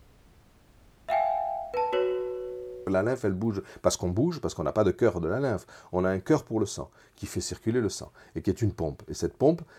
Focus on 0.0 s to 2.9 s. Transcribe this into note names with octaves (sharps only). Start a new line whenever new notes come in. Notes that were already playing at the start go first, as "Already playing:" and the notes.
E5 F5 G5 G#5
B4 A5
F#4 B4 C#5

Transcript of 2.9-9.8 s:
La lymphe, elle bouge parce qu'on bouge, parce qu'on n'a pas de cœur de la lymphe. On a un cœur pour le sang qui fait circuler le sang et qui est une pompe. Et cette pompe,